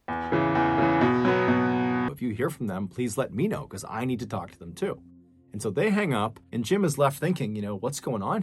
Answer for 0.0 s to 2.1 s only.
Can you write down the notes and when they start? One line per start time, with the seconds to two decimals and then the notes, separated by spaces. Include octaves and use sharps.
0.08 E2
0.32 C#3 E3
0.55 E2
0.78 C#3 E3
1.01 B2
1.25 F#3 B3
1.48 B2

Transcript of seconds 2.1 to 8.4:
If you hear from them, please let me know because I need to talk to them too. And so they hang up, and Jim is left thinking, you know, what's going on